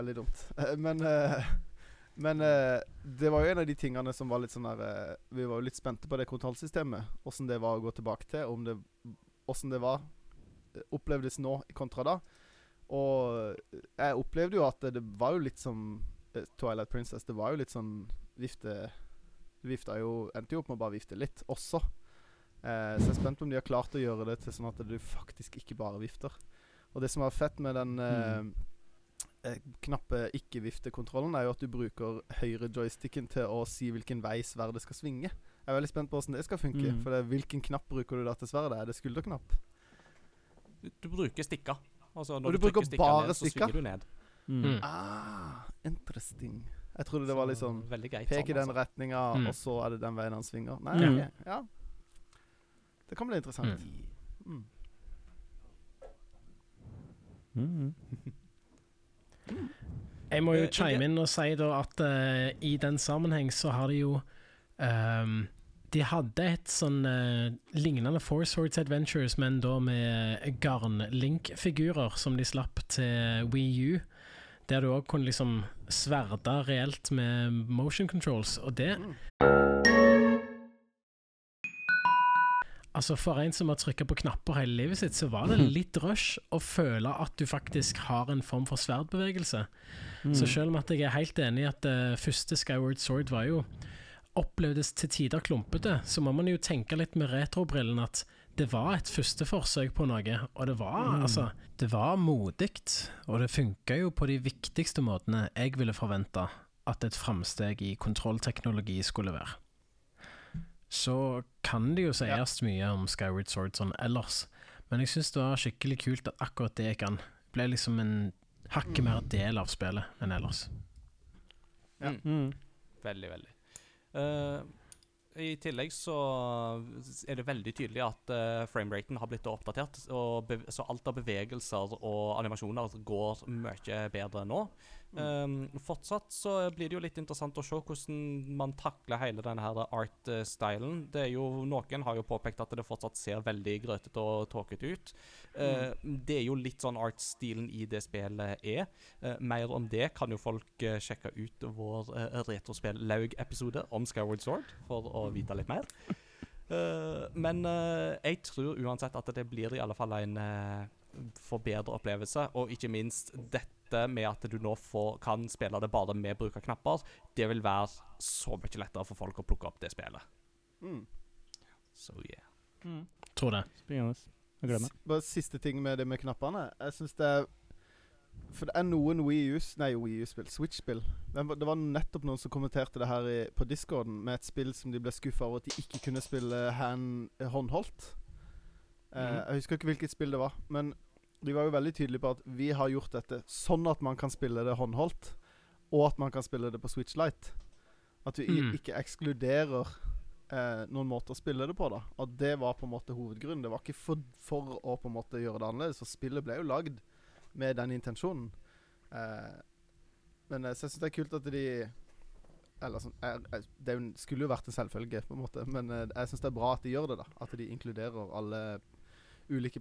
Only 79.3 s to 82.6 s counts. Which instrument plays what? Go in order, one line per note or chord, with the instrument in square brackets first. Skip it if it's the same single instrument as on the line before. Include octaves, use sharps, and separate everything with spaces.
[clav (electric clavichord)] C#2 [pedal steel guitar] F#5 E6 F6
[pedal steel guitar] A#3 [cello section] A4 C#5 [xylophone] A#6
[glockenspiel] D#7
F#6
B5
F#6